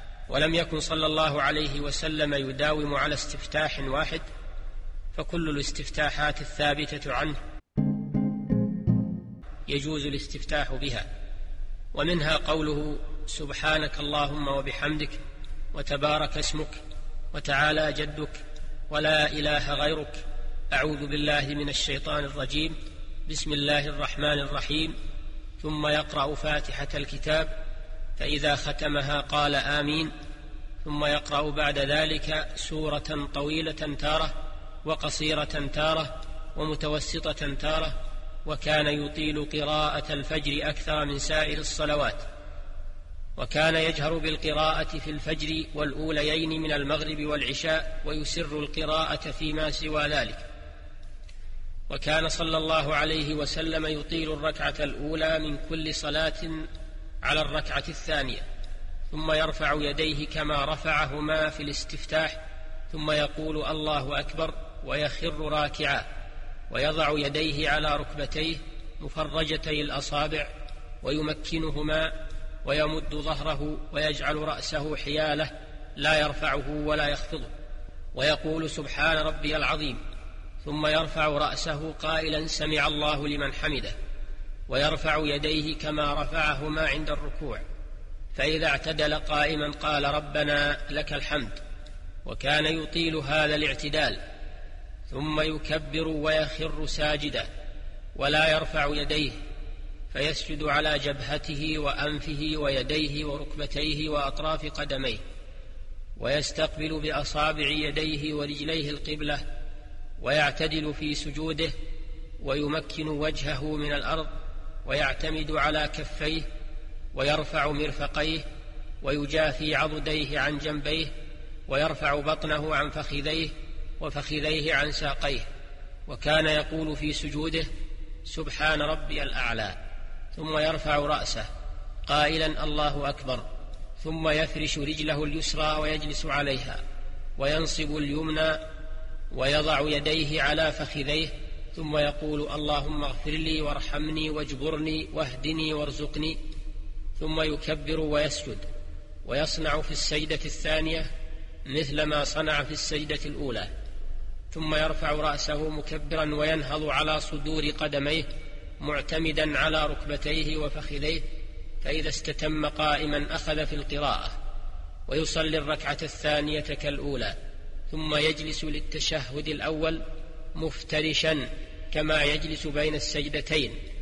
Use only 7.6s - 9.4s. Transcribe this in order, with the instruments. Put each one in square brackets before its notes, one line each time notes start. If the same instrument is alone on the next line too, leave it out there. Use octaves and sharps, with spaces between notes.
[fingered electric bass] D3 G#3 C4
D3 G#3 C4
A#2 F3 G#3 C4
A#2 F3 G#3 C4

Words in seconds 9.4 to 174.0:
يجوز الاستفتاح بها. ومنها قوله سبحانك اللهم وبحمدك وتبارك اسمك وتعالى جدك ولا إله غيرك. أعوذ بالله من الشيطان الرجيم. بسم الله الرحمن الرحيم. ثم يقرأ فاتحة الكتاب. فإذا ختمها قال آمين. ثم يقرأ بعد ذلك سورة طويلة تارة وقصيرة تارة ومتوسطة تارة وكان يطيل قراءة الفجر أكثر من سائر الصلوات. وكان يجهر بالقراءة في الفجر والأوليين من المغرب والعشاء ويسر القراءة فيما سوى ذلك. وكان صلى الله عليه وسلم يطيل الركعة الأولى من كل صلاة على الركعة الثانية ثم يرفع يديه كما رفعهما في الاستفتاح ثم يقول الله أكبر ويخر راكعا. ويضع يديه على ركبتيه مفرجتي الأصابع ويمكنهما ويمد ظهره ويجعل رأسه حيالة لا يرفعه ولا يخفضه. ويقول سبحان ربي العظيم ثم يرفع رأسه قائلا سمع الله لمن حمده ويرفع يديه كما رفعهما عند الركوع. فإذا اعتدل قائما قال ربنا لك الحمد وكان يطيل هذا الاعتدال. ثم يكبر ويخر ساجدا ولا يرفع يديه فيسجد على جبهته وأنفه ويديه وركبتيه وأطراف قدميه ويستقبل بأصابع يديه ورجليه القبلة ويعتدل في سجوده ويمكن وجهه من الأرض ويعتمد على كفيه ويرفع مرفقيه ويجافي عضديه عن جنبيه ويرفع بطنه عن فخذيه وفخذيه عن ساقيه وكان يقول في سجوده سبحان ربي الأعلى ثم يرفع رأسه قائلا الله أكبر ثم يفرش رجله اليسرى ويجلس عليها وينصب اليمنى ويضع يديه على فخذيه ثم يقول اللهم اغفر لي وارحمني واجبرني واهدني وارزقني ثم يكبر ويسجد ويصنع في السجدة الثانية مثل ما صنع في السجدة الأولى. ثم يرفع رأسه مكبرا وينهض على صدور قدميه معتمدا على ركبتيه وفخذيه فإذا استتم قائما أخذ في القراءة ويصلي الركعة الثانية كالأولى ثم يجلس للتشهد الأول مفترشا كما يجلس بين السجدتين